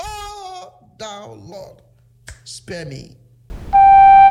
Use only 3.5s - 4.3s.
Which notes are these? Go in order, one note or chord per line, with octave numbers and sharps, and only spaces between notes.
G5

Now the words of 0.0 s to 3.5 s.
Oh, thou Lord, spare me.